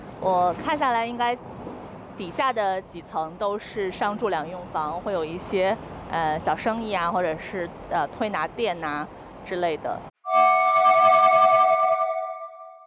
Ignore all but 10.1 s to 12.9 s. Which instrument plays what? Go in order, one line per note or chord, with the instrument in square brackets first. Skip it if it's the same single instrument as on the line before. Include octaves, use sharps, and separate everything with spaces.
[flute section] E5 F#5 D6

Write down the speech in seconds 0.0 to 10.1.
我看下来，应该底下的几层都是商住两用房，会有一些呃小生意啊，或者是呃推拿店呐之类的。